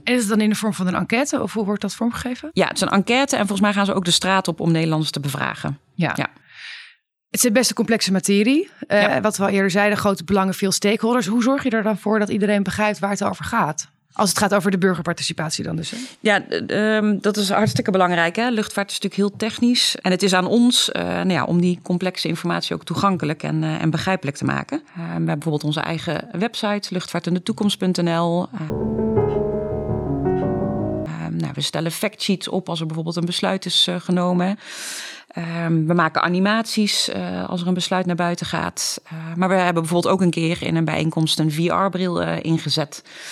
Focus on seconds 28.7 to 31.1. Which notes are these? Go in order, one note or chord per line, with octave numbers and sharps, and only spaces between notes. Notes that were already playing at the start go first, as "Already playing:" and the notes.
Already playing: E1 D2 A3
A3
A3
D2 G#4
G#3
G#3
D2
D2
C#3
F#3 F#4
G#1
G#1
G#2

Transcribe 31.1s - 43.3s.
nou, we stellen factsheets op als er bijvoorbeeld een besluit is genomen. Um, we maken animaties uh, als er een besluit naar buiten gaat. Uh, maar we hebben bijvoorbeeld ook een keer in een bijeenkomst een VR-bril uh, ingezet.